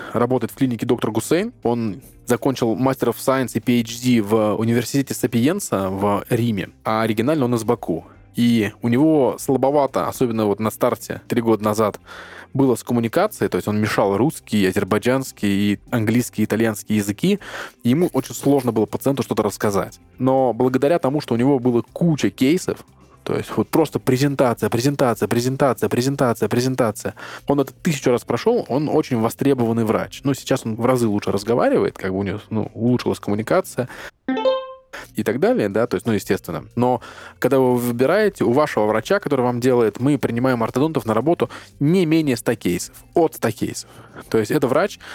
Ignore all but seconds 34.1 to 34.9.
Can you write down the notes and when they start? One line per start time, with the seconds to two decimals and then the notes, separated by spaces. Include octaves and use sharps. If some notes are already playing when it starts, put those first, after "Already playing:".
34.28 C4
34.37 A4
34.45 C5